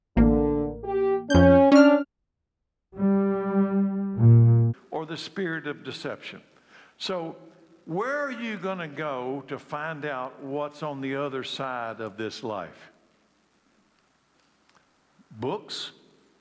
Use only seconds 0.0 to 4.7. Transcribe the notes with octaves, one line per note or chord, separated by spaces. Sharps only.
A1 D3 A#3
G4
F2 C#4 G6
C#4 D4 F6
G3
A#2